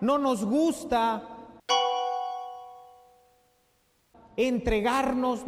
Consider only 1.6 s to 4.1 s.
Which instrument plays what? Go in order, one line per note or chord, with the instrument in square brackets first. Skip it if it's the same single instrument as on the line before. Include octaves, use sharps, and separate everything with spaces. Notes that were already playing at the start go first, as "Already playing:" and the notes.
[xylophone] B4 F#5 G5 B5 C#6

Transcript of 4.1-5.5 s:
entregarnos,